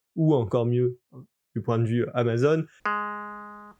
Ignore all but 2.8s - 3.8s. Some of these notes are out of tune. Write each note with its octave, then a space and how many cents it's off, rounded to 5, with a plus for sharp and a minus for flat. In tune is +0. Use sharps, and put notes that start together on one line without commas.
G#3 +0